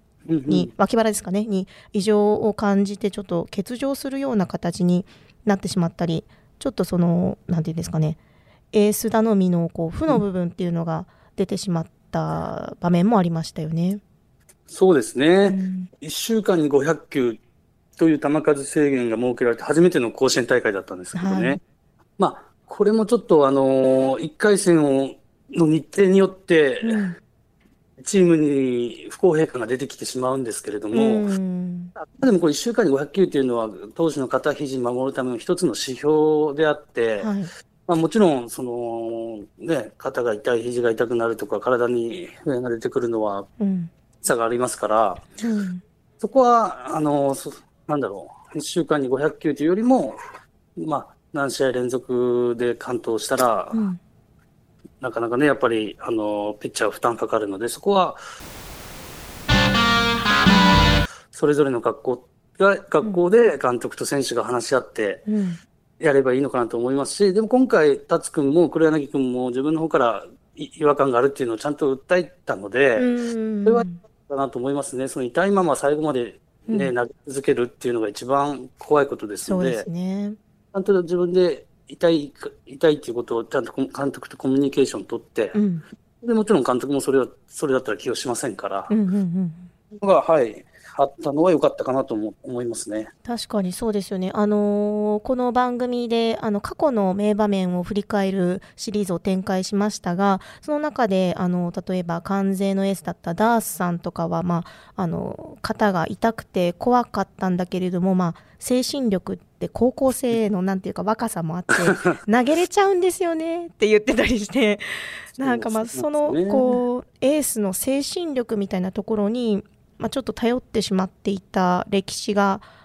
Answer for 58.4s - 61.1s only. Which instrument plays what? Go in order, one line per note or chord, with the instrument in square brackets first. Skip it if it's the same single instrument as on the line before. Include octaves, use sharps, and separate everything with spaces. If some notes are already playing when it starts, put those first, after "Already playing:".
[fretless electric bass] A1 B2 G3 [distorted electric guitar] D4 C5
[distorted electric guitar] A#3
G#3 C#4
[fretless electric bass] F#3 G#3 [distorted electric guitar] D4 B4
[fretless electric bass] G#1 F2 D#3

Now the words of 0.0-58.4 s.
に脇腹ですかねに異常を感じてちょっと欠場するような形になってしまったりちょっとその何て言うんですかねエース頼みのこう負の部分っていうのが出てしまった場面もありましたよね。そうですね。うん、1週間に500球 という球数制限が設けられて初めての甲子園大会だったんですけどね。はい、まあ、これもちょっとあのー、1回戦を の日程によって、チームに不公平感が出てきてしまうんですけれども、うん、でもこれ1週間に500球っていうのは、当時の肩肘守るための一つの指標であって、はい。まあ、もちろん、その、ね、肩が痛い、肘が痛くなるとか、体に不便が出てくるのは、差がありますから、うん、そこは、あの、なんだろう、1週間に500球というよりも、まあ、何試合連続で完投したら、うん、なかなかね、やっぱり、あの、ピッチャー負担かかるので、そこは、